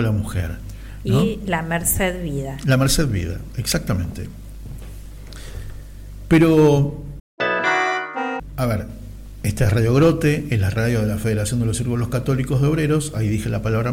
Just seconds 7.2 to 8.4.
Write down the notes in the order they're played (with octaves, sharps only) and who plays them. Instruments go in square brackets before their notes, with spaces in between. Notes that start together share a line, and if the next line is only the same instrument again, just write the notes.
[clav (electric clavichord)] B1 B3 A5 [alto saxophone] E4
[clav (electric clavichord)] D#3 D4 [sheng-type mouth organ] F#4 B5 D6
[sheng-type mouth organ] B3 A#4 [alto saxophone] C4